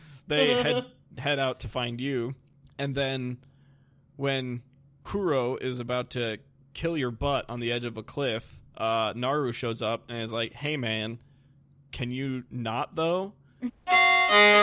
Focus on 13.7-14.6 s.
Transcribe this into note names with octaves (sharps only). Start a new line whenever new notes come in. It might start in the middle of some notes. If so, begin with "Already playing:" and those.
F#4 F5
G#3 D#5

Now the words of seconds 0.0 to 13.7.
they head head out to find you, and then when Kuro is about to kill your butt on the edge of a cliff, uh, Naru shows up and is like, "Hey, man, can you not though?